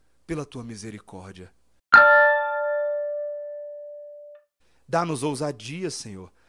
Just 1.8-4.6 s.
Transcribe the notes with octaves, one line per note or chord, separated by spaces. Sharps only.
D5 A5 F6